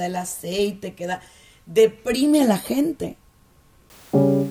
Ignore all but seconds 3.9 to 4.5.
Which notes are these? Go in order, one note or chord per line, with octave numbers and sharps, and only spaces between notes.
C#3 G3 C#4